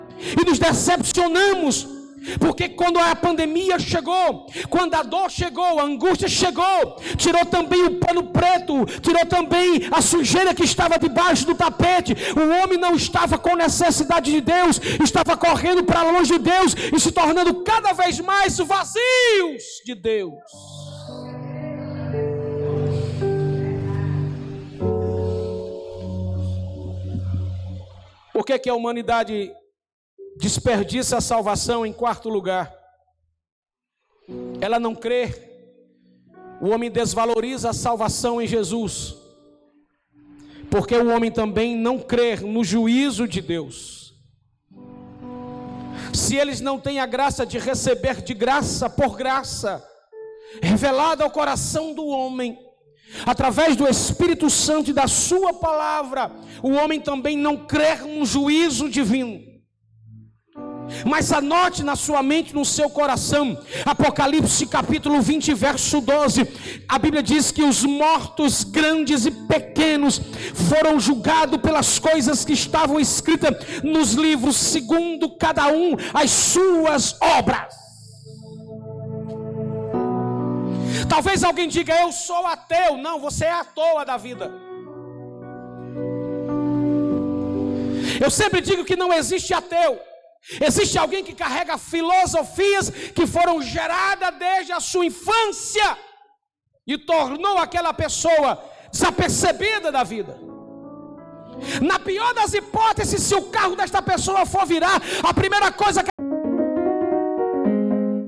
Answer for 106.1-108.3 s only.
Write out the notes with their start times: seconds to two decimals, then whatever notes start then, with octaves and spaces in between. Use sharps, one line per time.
106.19 C#4
106.31 D#4
106.44 A#3 C#4
106.52 F4
106.58 C4 D#4
106.76 F4
106.85 D#4 F#4
107.01 F4
107.11 D#4 F#4
107.37 F#4 A#4
107.53 C#4
107.64 G#3 C4
107.91 G#3 C4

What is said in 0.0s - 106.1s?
e nos decepcionamos porque quando a pandemia chegou, quando a dor chegou, a angústia chegou, tirou também o pano preto, tirou também a sujeira que estava debaixo do tapete. O homem não estava com necessidade de Deus, estava correndo para longe de Deus e se tornando cada vez mais vazios de Deus. Por que, que a humanidade desperdiça a salvação em quarto lugar. Ela não crê. O homem desvaloriza a salvação em Jesus. Porque o homem também não crê no juízo de Deus. Se eles não têm a graça de receber de graça por graça, revelada ao coração do homem, através do Espírito Santo e da Sua palavra, o homem também não crê no juízo divino. Mas anote na sua mente, no seu coração, Apocalipse capítulo 20, verso 12. A Bíblia diz que os mortos, grandes e pequenos, foram julgados pelas coisas que estavam escritas nos livros, segundo cada um as suas obras. Talvez alguém diga, eu sou ateu. Não, você é à toa da vida. Eu sempre digo que não existe ateu. Existe alguém que carrega filosofias que foram geradas desde a sua infância e tornou aquela pessoa desapercebida da vida. Na pior das hipóteses, se o carro desta pessoa for virar, a primeira coisa que